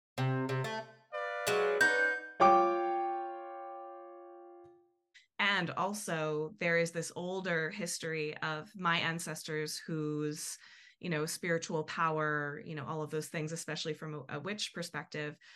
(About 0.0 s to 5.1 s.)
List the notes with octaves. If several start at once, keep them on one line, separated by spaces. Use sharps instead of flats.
C3
C3
A3
B4 D5 F5
F#3 G#3
C#4 D#4 B4 D5 F#5 G6
F4 C#5 G5 D6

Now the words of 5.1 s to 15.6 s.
And also there is this older history of my ancestors whose you know spiritual power you know all of those things especially from a, a witch perspective